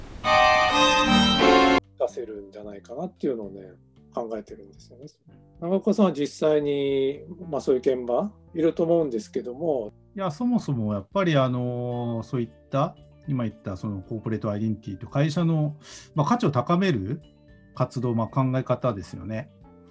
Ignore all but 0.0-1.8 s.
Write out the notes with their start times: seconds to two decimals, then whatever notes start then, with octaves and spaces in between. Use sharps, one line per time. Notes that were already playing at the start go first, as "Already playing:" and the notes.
0.25 D#5 F#5 G5 A5 C6 D6
0.72 D4 C5 A5 D#6 G6 A#6
1.07 D#2 G3 G5 E6 G6 A#6
1.37 C#4 D4 F4 F#4 A4 C5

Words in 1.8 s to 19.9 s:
出せるんじゃないかなっていうのをね考えてるんですよね。長岡さんは実際に、まあ、そういう現場いると思うんですけどもいやそもそもやっぱりあのそういった今言ったそのコーポレートアイデンティティと会社の、まあ、価値を高める活動、まあ、考え方ですよね。